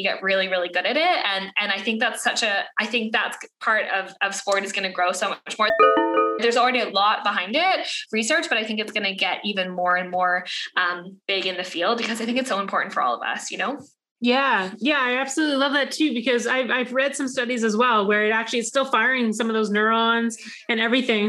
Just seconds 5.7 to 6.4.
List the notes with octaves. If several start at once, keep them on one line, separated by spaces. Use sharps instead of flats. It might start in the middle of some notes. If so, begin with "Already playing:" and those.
Already playing: E5
A4 C5
E4
A4 C5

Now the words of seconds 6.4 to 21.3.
There's already a lot behind it research but i think it's going to get even more and more um, big in the field because i think it's so important for all of us, you know? Yeah, yeah, I absolutely love that too because I've I've read some studies as well where it actually is still firing some of those neurons and everything.